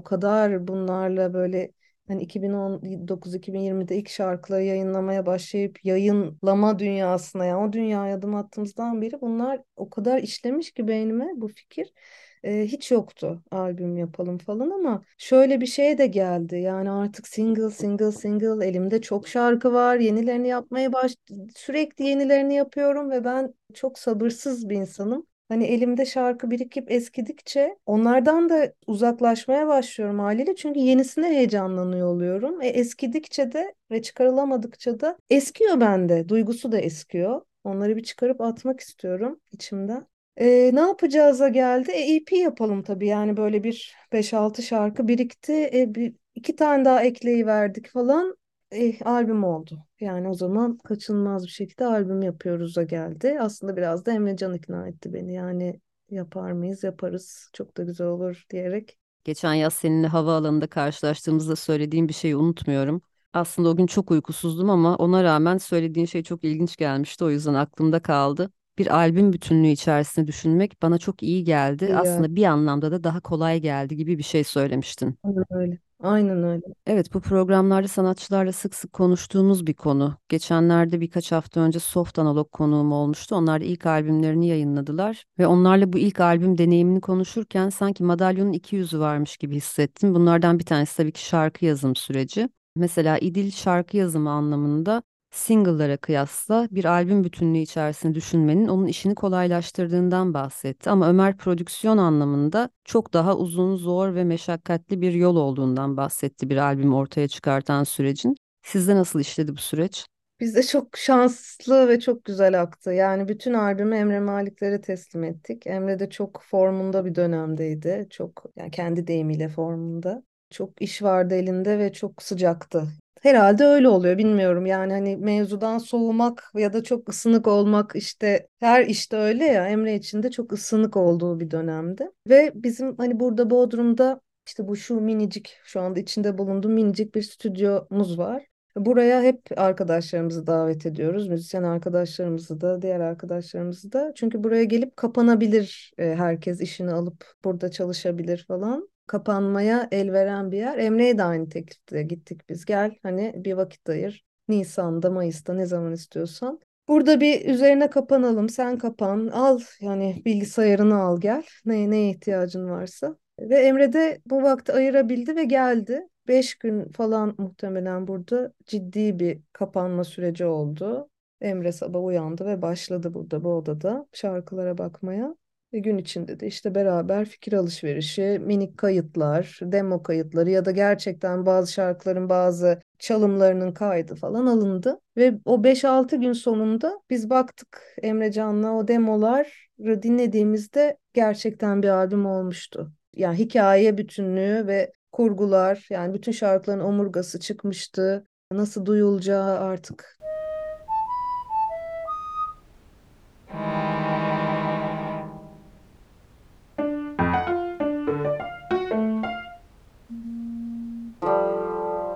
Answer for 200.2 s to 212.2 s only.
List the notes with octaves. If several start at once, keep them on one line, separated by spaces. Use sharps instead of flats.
D#5
A5
B5
A5
E5
D#6
D#3 E3 G3 G#3
D4
F2
F#5
F4
D4
D3
D5
F5
F#4
A3
F5
A#3
A#3
F3 G3 A4